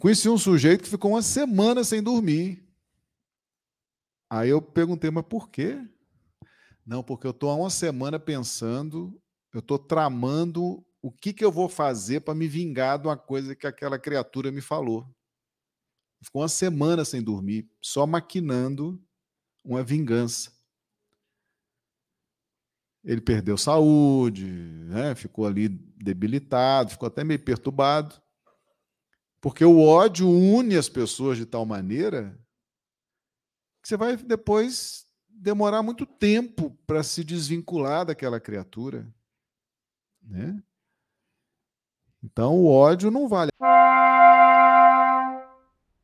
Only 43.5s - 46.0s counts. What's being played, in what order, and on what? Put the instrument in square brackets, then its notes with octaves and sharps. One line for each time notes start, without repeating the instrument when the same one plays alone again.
[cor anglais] C4 [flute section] F5